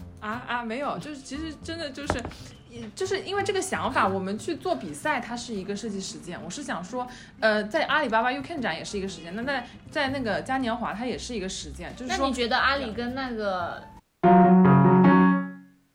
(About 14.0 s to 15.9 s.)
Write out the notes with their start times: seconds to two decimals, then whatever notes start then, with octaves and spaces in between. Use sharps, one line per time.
14.23 F#3 F4
14.44 F#3
14.65 C#3
14.84 F#3
15.04 F#3 C#4